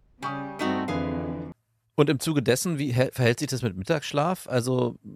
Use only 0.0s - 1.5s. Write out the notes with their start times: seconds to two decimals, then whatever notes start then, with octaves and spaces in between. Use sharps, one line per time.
0.22 C#3 G3 G#5 C#6 D#6
0.59 G2 A3 C4 D#4 F#4
0.88 F2 D3 E3 G#4 B4 F5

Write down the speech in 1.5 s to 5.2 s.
Und im Zuge dessen, wie verhält sich das mit Mittagsschlaf? Also